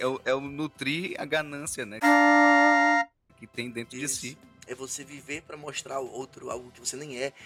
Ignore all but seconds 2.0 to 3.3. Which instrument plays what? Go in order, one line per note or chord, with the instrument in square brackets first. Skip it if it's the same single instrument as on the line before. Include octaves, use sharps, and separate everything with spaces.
[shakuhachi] D4 [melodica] F5 A#5